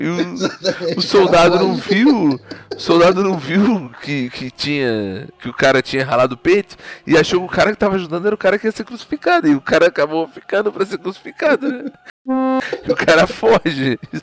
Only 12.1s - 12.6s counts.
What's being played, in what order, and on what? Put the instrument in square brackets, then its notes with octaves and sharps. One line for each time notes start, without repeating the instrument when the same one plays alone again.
[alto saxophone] C4